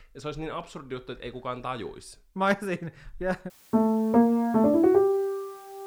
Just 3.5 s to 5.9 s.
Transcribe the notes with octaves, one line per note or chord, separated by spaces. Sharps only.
A3
A#3
A3
D4
E4
F#4
G4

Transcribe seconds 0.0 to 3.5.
se olisi niin absurdi juttu, että ei kukaan tajuisi. Mä olisin, ja,